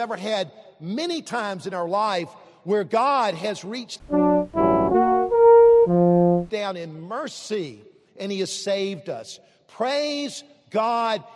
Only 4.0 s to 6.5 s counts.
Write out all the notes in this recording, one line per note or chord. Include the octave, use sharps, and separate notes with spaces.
F#3 D4
A1 G2 F#3 C#4 E4
A#3 F#4
A#4
F3